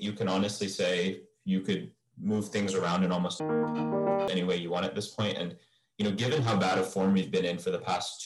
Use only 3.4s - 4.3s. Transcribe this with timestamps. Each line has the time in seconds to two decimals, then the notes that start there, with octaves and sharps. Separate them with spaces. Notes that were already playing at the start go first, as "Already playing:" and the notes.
Already playing: D#3
3.49 A#3
3.63 A#3
3.78 D#3
3.92 G3
4.07 G3